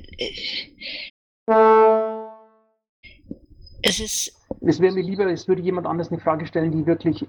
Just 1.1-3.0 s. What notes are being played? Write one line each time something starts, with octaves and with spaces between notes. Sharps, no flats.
A3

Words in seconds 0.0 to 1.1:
äh,